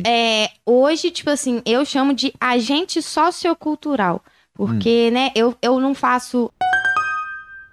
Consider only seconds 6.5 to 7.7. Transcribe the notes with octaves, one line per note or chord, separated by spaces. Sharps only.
F#5
G6
G6
D#6